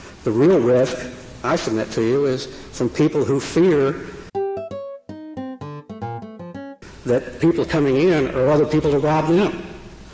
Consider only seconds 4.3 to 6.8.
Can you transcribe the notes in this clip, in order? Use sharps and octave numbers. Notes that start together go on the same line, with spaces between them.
G4
E5
C#5
D#4
C4
D3
A3
A#2
A3
F3
C#4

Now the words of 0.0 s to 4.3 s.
The real risk, I submit to you, is from people who fear